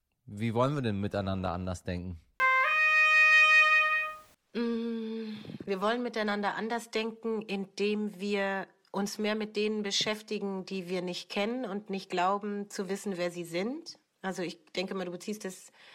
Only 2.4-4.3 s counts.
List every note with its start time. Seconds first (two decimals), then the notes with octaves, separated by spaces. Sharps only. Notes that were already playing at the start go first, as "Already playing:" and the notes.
Already playing: C5
2.65 D#5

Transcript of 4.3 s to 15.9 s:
Mm, wir wollen miteinander anders denken, indem wir uns mehr mit denen beschäftigen, die wir nicht kennen und nicht glauben zu wissen, wer sie sind. Also ich denke mal, du beziehst es